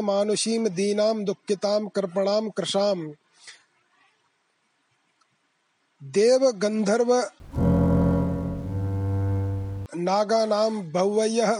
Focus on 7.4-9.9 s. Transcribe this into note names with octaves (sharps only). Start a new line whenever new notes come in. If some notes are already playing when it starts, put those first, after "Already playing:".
F1 C#3
G2